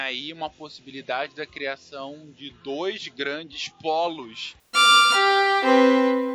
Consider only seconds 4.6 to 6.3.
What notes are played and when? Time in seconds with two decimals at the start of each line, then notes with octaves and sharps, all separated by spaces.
4.74 D6 F6
5.14 G4
5.64 C4 B4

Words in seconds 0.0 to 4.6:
aí uma possibilidade da criação de dois grandes polos